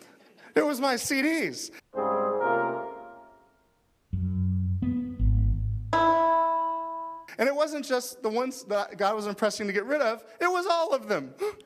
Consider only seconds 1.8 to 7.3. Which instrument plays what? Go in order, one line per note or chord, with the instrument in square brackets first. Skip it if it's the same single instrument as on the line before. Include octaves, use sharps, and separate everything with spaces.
[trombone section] G#2 C#3 G3 C4 G#4 C5
C3 A3 A#3 C#4 F4 A#4
[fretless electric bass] F#2
B3
G#1
[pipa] E4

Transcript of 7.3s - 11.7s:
And it wasn't just the ones that God was impressing to get rid of, it was all of them.